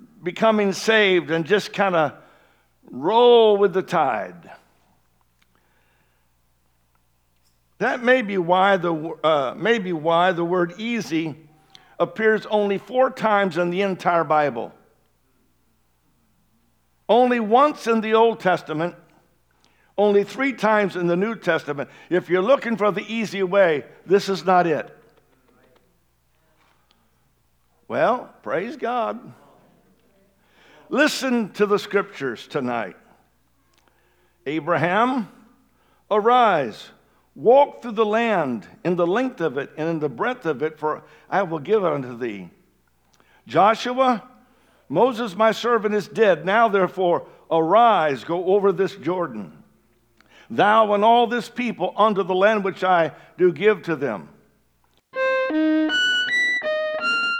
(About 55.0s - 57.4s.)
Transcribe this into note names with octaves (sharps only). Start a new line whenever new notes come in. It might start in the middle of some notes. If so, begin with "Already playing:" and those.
C5
D#4
F#6
B6
D#5
F6